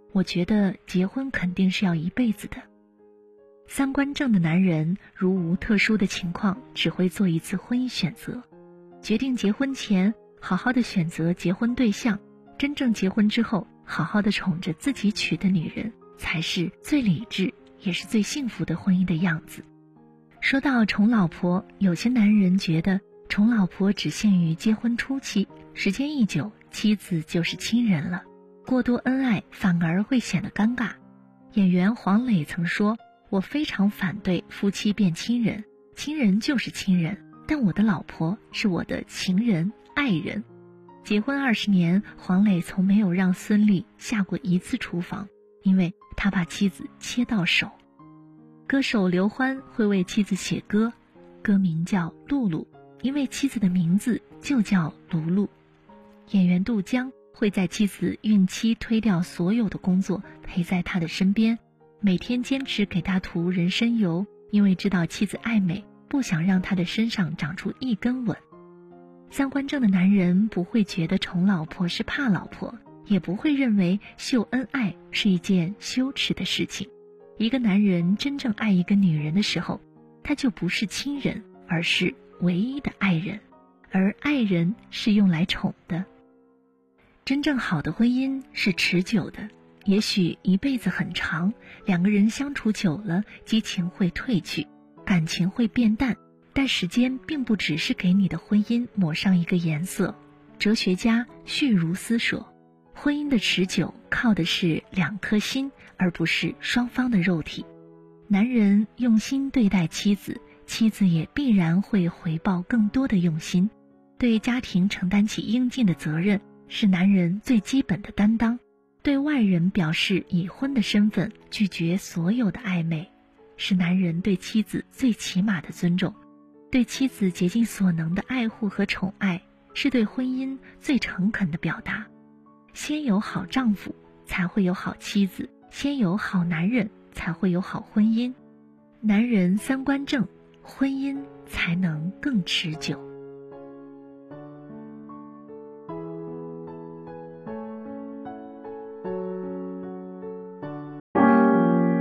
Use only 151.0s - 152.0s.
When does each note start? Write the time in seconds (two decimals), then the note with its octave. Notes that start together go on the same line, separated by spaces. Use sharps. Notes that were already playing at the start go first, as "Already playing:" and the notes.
151.15 G3 A#3 C#4 G4
151.53 F3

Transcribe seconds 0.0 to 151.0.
我觉得结婚肯定是要一辈子的。”三观正的男人，如无特殊的情况，只会做一次婚姻选择，决定结婚前好好的选择结婚对象，真正结婚之后，好好的宠着自己娶的女人，才是最理智。也是最幸福的婚姻的样子。说到宠老婆，有些男人觉得宠老婆只限于结婚初期，时间一久，妻子就是亲人了。过多恩爱反而会显得尴尬。演员黄磊曾说：“我非常反对夫妻变亲人，亲人就是亲人，但我的老婆是我的情人、爱人。”结婚二十年，黄磊从没有让孙俪下过一次厨房，因为他怕妻子切到手。歌手刘欢会为妻子写歌，歌名叫《露露》，因为妻子的名字就叫卢露。演员杜江会在妻子孕期推掉所有的工作，陪在她的身边，每天坚持给她涂人参油，因为知道妻子爱美，不想让她的身上长出一根吻。三观正的男人不会觉得宠老婆是怕老婆，也不会认为秀恩爱是一件羞耻的事情。一个男人真正爱一个女人的时候，他就不是亲人，而是唯一的爱人，而爱人是用来宠的。真正好的婚姻是持久的，也许一辈子很长，两个人相处久了，激情会褪去，感情会变淡。但时间并不只是给你的婚姻抹上一个颜色。哲学家旭如斯说：“婚姻的持久靠的是两颗心，而不是双方的肉体。男人用心对待妻子，妻子也必然会回报更多的用心。对家庭承担起应尽的责任，是男人最基本的担当。对外人表示已婚的身份，拒绝所有的暧昧，是男人对妻子最起码的尊重。”对妻子竭尽所能的爱护和宠爱，是对婚姻最诚恳的表达。先有好丈夫，才会有好妻子；先有好男人，才会有好婚姻。男人三观正，婚姻才能更持久。